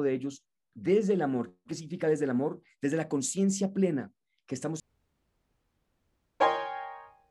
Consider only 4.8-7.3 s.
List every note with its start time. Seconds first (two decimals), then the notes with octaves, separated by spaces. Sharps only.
6.40 A#4 C#5 D#5 G5 G#5 C6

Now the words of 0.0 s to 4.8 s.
de ellos desde el amor. ¿Qué significa desde el amor? Desde la conciencia plena, que estamos